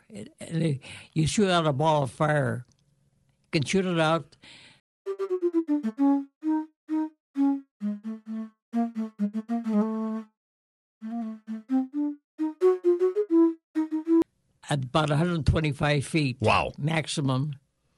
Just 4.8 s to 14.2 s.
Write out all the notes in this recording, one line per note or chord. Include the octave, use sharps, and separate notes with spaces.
G4
G4
F#4
F4
E4
D4
A3
C#4
D#4
D#4
C#4
G#3
A3
A3
A#3
A3
G#3
A3
A#3
A3
G#3
A3
A3
A#3
A3
A3
C4
D4
D#4
F#4
F4
F#4
G#4
E4
D#4
D#4
E4